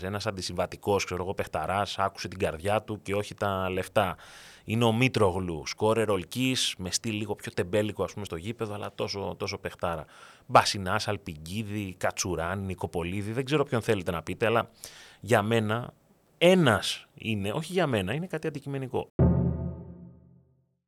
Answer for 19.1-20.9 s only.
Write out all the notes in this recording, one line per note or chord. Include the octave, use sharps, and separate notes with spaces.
E2 C3 F3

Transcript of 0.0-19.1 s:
Ένας αντισυμβατικός, ξέρω εγώ, παιχταράς, άκουσε την καρδιά του και όχι τα λεφτά. Είναι ο Μήτρογλου, σκόρερ ολκής, με στυλ λίγο πιο τεμπέλικο, ας πούμε, στο γήπεδο, αλλά τόσο, τόσο παιχτάρα. Μπασινάς, Σαλπιγγίδη, Κατσουράνη, Νικοπολίδη, δεν ξέρω ποιον θέλετε να πείτε, αλλά για μένα ένας είναι, όχι για μένα, είναι κάτι αντικειμενικό.